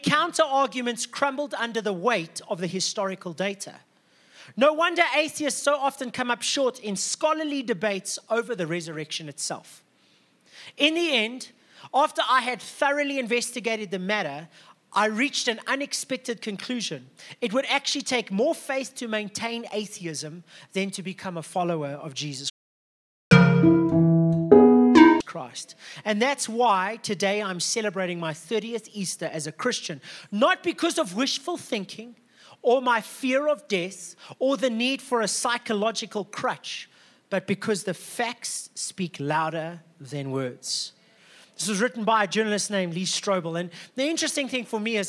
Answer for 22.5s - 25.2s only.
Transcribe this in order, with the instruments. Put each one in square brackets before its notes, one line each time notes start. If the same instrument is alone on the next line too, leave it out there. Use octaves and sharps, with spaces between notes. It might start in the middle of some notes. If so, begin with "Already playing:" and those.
[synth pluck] C#3 F3 A#4
[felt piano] E4
E3
B3 G#4
[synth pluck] D#4 E4